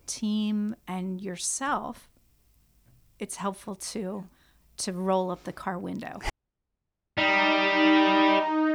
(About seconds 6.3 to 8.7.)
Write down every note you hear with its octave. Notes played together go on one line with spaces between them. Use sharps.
G3 D#4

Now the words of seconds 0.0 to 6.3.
team, and yourself, it's helpful to to roll up the car window,